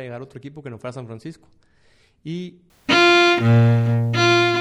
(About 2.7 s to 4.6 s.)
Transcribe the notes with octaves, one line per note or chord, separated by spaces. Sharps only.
F4
A#2
F4